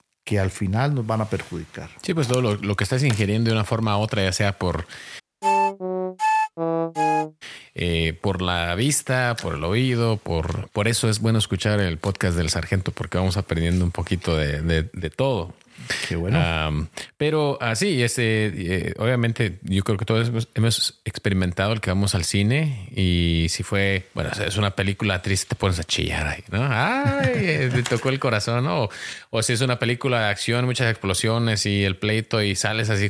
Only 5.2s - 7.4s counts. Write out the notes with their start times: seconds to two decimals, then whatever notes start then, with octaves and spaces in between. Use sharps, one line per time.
5.43 G3 A5
5.81 F#3
6.20 A5
6.58 E3
6.96 D#3 G#5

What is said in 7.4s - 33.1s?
eh, por la vista, por el oído, por, por eso es bueno escuchar el podcast del sargento, porque vamos aprendiendo un poquito de, de todo. Qué bueno. pero así, este, eh, obviamente, yo creo que todos hemos, experimentado el que vamos al cine y si fue, bueno, es una película triste, te pones a chillar ahí, ¿no? Ay, eh, te tocó el corazón. O, si es una película de acción, muchas explosiones y el pleito y sales así